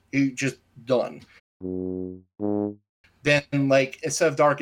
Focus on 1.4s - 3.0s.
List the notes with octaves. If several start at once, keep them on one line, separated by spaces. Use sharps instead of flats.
F#2
G#2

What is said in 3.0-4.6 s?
Then like instead of Dark